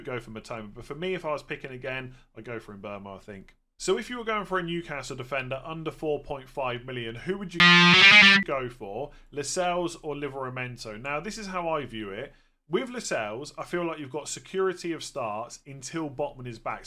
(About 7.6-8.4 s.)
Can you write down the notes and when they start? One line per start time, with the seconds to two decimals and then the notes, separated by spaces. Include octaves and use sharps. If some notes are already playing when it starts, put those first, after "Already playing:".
Already playing: F3
7.94 F#3
8.01 G3
8.12 G#3
8.22 G3